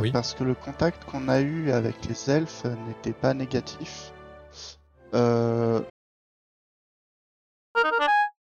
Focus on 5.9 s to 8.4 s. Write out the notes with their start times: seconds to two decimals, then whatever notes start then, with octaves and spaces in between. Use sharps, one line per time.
7.76 A#4
7.84 D#4
7.92 A#4
8.00 D4
8.08 G#5